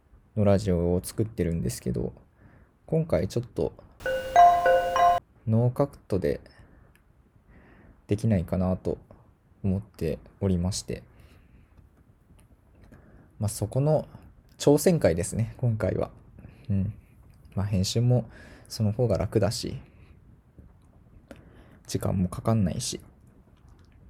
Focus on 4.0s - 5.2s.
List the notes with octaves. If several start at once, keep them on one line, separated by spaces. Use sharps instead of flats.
C5
F5 C6
C5
F5 C6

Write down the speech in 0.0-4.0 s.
のラジオを作ってるんですけど、今回ちょっと